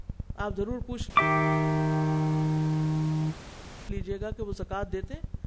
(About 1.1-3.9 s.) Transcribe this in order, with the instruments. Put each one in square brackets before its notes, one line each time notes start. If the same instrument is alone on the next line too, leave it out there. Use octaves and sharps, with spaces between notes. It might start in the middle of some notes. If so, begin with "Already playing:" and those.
[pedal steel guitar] D#3 G4 E5 D6